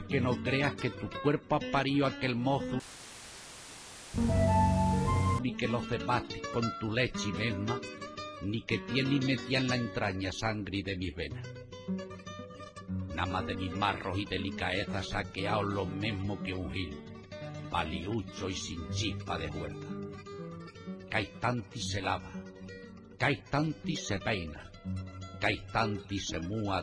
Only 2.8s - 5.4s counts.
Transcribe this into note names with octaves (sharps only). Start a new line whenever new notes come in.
F#1 C#2 A#3
F#1 C#2 F#2 E5
A5
A#4
F#2 B2 C6